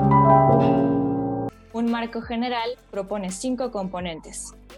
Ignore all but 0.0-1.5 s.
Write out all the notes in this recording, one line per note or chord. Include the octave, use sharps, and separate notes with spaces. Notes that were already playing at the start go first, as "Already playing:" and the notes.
Already playing: C#2 C#3 G3 C#4 G5
B5
E5
G5
A#1 A#2 A#3 C#4